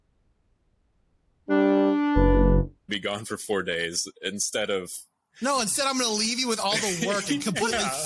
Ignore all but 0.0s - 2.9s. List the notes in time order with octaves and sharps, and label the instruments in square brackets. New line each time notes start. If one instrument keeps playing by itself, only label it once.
[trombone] G3 [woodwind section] D4
[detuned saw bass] F#1 [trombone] B4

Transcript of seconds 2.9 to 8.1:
be gone for four days instead of. No, instead I'm going to leave you with all the work and completely Yeah.